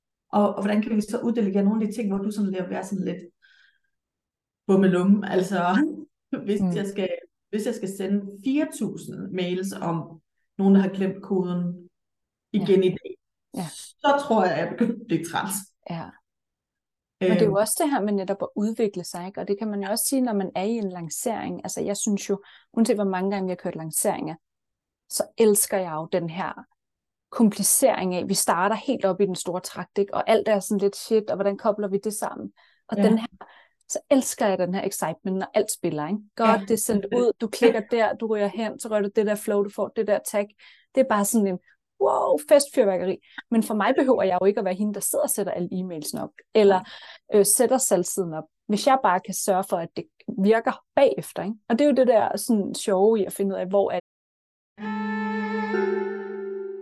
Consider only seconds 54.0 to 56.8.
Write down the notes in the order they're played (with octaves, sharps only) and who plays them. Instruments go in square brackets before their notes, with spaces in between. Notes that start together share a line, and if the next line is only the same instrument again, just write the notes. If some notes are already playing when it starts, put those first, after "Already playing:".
[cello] G#3 A4
[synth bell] F#4 G4 F6